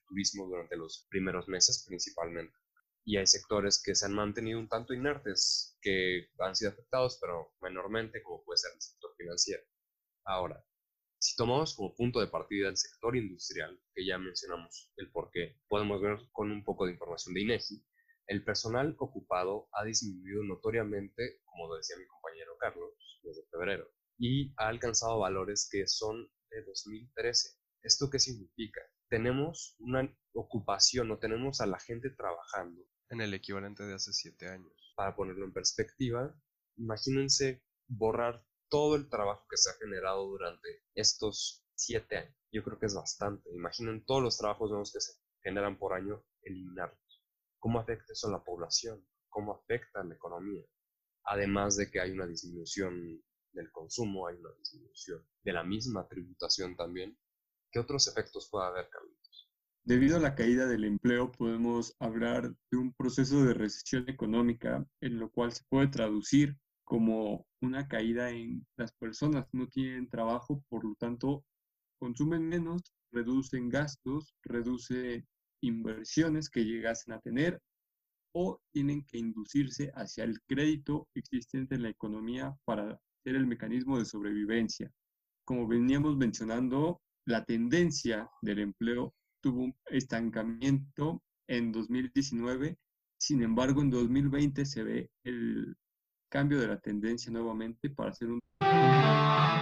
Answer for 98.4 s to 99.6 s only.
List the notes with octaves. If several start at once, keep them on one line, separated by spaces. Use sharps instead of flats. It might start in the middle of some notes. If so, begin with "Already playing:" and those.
F3 G4
E3
C3
D3
A3
F3
E3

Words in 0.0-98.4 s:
el turismo durante los primeros meses principalmente. Y hay sectores que se han mantenido un tanto inertes, que han sido afectados, pero menormente, como puede ser el sector financiero. Ahora, si tomamos como punto de partida el sector industrial, que ya mencionamos el por qué, podemos ver con un poco de información de INEGI, el personal ocupado ha disminuido notoriamente, como decía mi compañero Carlos, desde febrero, y ha alcanzado valores que son de 2013. ¿Esto qué significa? Tenemos una ocupación o tenemos a la gente trabajando en el equivalente de hace siete años. Para ponerlo en perspectiva, imagínense borrar todo el trabajo que se ha generado durante estos siete años. Yo creo que es bastante. Imaginen todos los trabajos nuevos que se generan por año, eliminarlos. ¿Cómo afecta eso a la población? ¿Cómo afecta a la economía? Además de que hay una disminución del consumo, hay una disminución de la misma tributación también, ¿Qué otros efectos puede haber, Carlitos? Debido a la caída del empleo, podemos hablar de un proceso de recesión económica en lo cual se puede traducir como una caída en las personas no tienen trabajo, por lo tanto consumen menos, reducen gastos, reducen inversiones que llegasen a tener o tienen que inducirse hacia el crédito existente en la economía para ser el mecanismo de sobrevivencia. Como veníamos mencionando, la tendencia del empleo tuvo un estancamiento en 2019, sin embargo en 2020 se ve el cambio de la tendencia nuevamente para hacer un